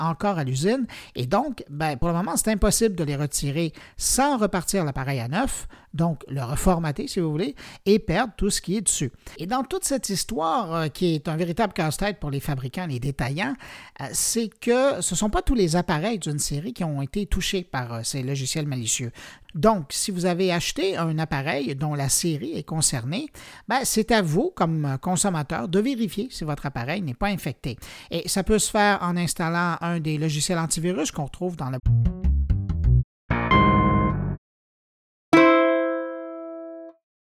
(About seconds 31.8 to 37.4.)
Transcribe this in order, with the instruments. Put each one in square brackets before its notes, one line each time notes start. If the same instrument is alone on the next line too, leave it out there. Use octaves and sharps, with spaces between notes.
[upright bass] A#2
F#3
C#2
G2
E2
B1
[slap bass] A#1 A#2
[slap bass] G1 F#3 [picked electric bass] C2 G#2 [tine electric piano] C6
[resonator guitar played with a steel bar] E4 C5